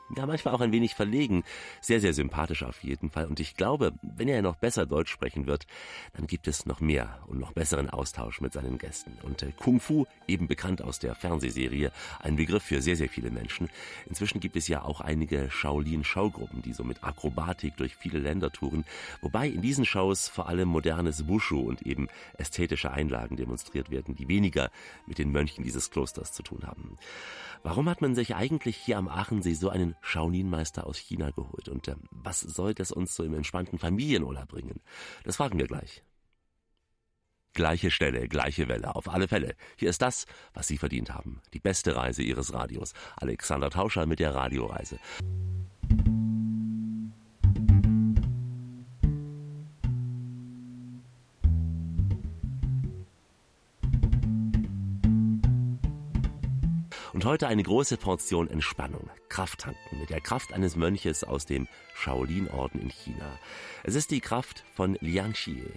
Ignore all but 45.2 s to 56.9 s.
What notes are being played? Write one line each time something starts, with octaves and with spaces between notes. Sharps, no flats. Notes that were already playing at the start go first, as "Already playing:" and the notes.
Already playing: F#2
B2
A2
G2
A2
G2
A2
G2
A2
A2
B2
D3
B2
E2
G2
F#2
E2
C3
C3
F#2
C3
B2
A2
B2
A2
A2
G2
A2
B2
D3
C3
D3
C3
E3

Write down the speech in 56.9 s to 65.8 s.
Und heute eine große Portion Entspannung. Kraft tanken mit der Kraft eines Mönches aus dem Shaolin-Orden in China. Es ist die Kraft von Liang Xie.